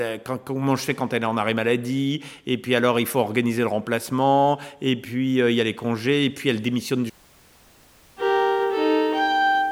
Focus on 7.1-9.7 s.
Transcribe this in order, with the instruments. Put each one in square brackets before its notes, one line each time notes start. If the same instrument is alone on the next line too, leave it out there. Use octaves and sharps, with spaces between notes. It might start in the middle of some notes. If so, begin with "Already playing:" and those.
[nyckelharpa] G4 A#4
D#4 A4
G5